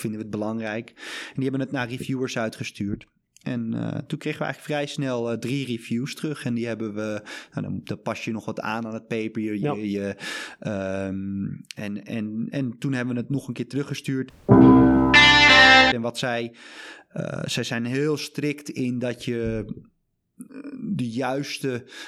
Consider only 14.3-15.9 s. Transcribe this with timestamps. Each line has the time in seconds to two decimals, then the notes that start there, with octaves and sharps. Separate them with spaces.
14.49 C2 C3 G3
15.15 D4
15.49 C4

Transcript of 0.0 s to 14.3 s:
Vinden we het belangrijk? En die hebben het naar reviewers uitgestuurd. En uh, toen kregen we eigenlijk vrij snel uh, drie reviews terug. En die hebben we. Nou, dan, dan, pas je nog wat aan aan het paper. Je, ja. je, um, en, en, en toen hebben we het nog een keer teruggestuurd.